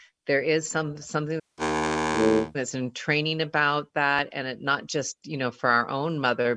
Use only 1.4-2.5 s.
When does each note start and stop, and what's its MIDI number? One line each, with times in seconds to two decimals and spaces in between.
1.60 2.45 39
2.12 2.39 45